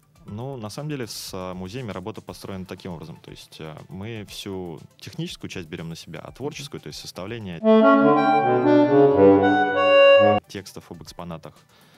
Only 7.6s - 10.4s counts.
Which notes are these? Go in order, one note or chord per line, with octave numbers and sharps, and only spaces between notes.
A3
C#4
D3
G5
B2
D4
C#3
G2
F#5
C#5
G#2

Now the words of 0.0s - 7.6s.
Ну, на самом деле, с а, музеями работа построена таким образом. То есть а, мы всю техническую часть берем на себя, а творческую, то есть составление